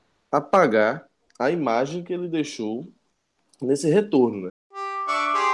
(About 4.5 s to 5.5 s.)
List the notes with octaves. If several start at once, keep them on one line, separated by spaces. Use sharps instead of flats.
G4
D4 E5 C#6
G4 G#4 C6